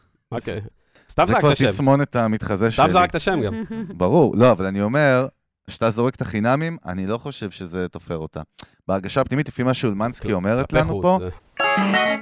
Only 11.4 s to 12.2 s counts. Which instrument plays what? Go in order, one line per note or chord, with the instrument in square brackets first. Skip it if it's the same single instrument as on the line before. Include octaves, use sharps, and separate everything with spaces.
[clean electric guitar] E4 G#4 [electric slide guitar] C#5
[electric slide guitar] A2 G3
[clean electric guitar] A3 F#4 [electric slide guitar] D#5
[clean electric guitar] A3 C4 C#4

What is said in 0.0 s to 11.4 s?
אוקיי. סתם זה זרק כבר את השם. תסמונת המתחזה שלי. סתם זרק את השם גם. ברור, לא, אבל אני אומר, כשאתה זורק את החינמים, אני לא חושב שזה תופר אותה. בהרגשה הפנימית, לפי מה שאולמנסקי אומרת לנו פה,